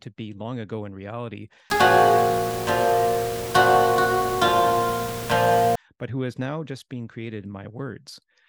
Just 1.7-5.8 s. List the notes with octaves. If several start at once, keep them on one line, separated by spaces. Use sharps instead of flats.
G#4
A#2 F3 F#4
A#2 F3
A#2 F3 F#4
F#4
A#2 F3 F4
A#2 F3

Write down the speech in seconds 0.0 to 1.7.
to be long ago in reality,